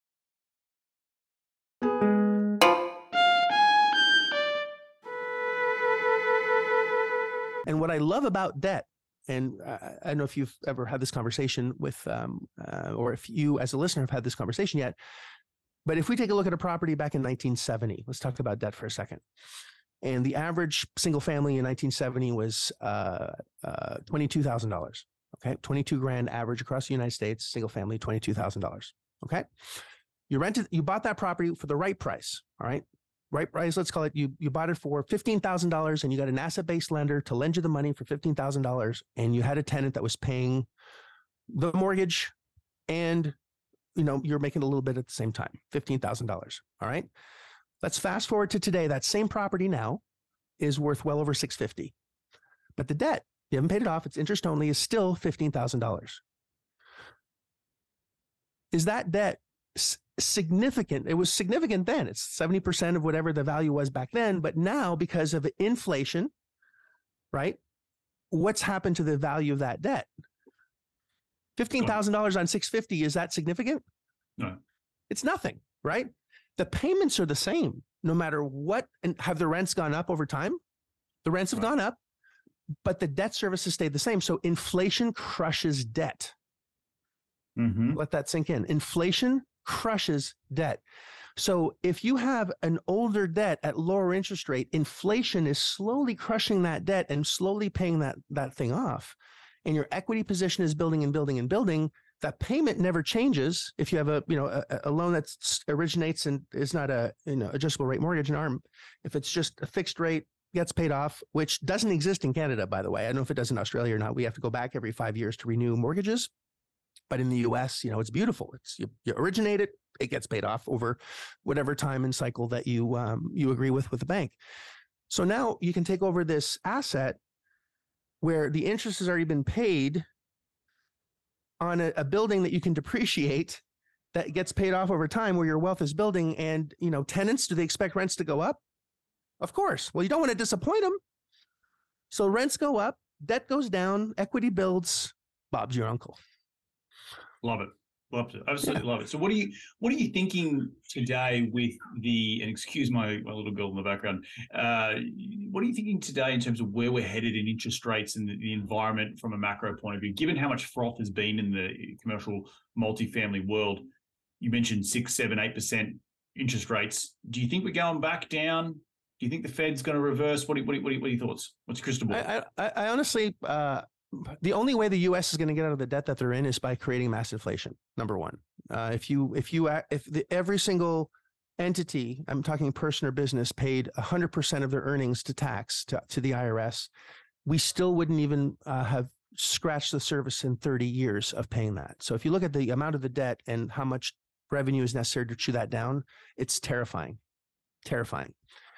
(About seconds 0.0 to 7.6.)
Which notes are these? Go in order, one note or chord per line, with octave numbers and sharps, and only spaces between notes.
B3 G#4
G#3
F3 F4 B5
F5
G#5
G6
D5
A4 B4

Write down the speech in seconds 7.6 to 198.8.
And what I love about debt, and I, I, don't know if you've ever had this conversation with, um, uh, or if you as a listener have had this conversation yet, but if we take a look at a property back in 1970, let's talk about debt for a second. And the average single family in 1970 was uh, uh, $22,000. Okay. 22 grand average across the United States, single family, $22,000. Okay. You rented, you bought that property for the right price. All right. Right price, let's call it you you bought it for $15,000 and you got an asset-based lender to lend you the money for $15,000 and you had a tenant that was paying the mortgage and you know you're making a little bit at the same time $15,000 all right let's fast forward to today that same property now is worth well over 650 but the debt you haven't paid it off, it's interest only, is still $15,000. Is that debt significant? It was significant then. It's 70% of whatever the value was back then. But now, because of inflation, right? What's happened to the value of that debt? $15,000 on 650, is that significant? No. It's nothing, right? The payments are the same no matter what. And have the rents gone up over time? The rents have right. gone up but the debt service has stayed the same. So inflation crushes debt. Mm-hmm. Let that sink in. Inflation crushes debt. So if you have an older debt at lower interest rate, inflation is slowly crushing that debt and slowly paying that, that thing off. And your equity position is building and building and building. That payment never changes. If you have a, you know, a, a loan that originates and is not a, you know, adjustable rate mortgage, an ARM, if it's just a fixed rate gets paid off, which doesn't exist in Canada, by the way. I don't know if it does in Australia or not. We have to go back every five years to renew mortgages. But in the US, you know, it's beautiful. It's you, you originate it, it gets paid off over whatever time and cycle that you um, you agree with with the bank. So now you can take over this asset where the interest has already been paid on a, a building that you can depreciate that gets paid off over time where your wealth is building and you know tenants do they expect rents to go up of course. Well, you don't want to disappoint them. So rents go up, debt goes down, equity builds. Bob's your uncle. Love it. Love it. Absolutely love it. So what are you what are you thinking today with the and excuse my, my little girl in the background. Uh, what are you thinking today in terms of where we're headed in interest rates and the, the environment from a macro point of view, given how much froth has been in the commercial multifamily world? You mentioned six, seven, eight percent interest rates. Do you think we're going back down? Do you think the Fed's going to reverse? What are, what are, what are, what are your thoughts? What's crystal ball? I, I, I honestly, uh, the only way the U.S. is going to get out of the debt that they're in is by creating mass inflation. Number one, uh, if you if you if the, every single entity, I'm talking person or business, paid 100 percent of their earnings to tax to, to the IRS, we still wouldn't even uh, have scratched the surface in 30 years of paying that. So if you look at the amount of the debt and how much revenue is necessary to chew that down, it's terrifying, terrifying.